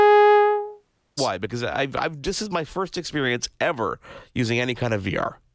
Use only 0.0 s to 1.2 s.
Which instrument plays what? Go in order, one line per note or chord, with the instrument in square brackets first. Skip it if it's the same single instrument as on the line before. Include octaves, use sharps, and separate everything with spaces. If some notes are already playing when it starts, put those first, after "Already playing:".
Already playing: [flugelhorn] G#4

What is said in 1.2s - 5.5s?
me why, because I've, I've, this is my first experience ever using any kind of VR.